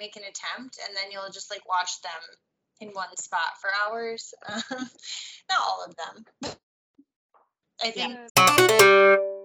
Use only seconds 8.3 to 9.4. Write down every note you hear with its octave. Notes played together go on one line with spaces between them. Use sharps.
F#3
D4
F#4
A3
G3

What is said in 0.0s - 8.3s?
make an attempt and then you'll just like watch them in one spot for hours. Um, not all of them. I think Yeah.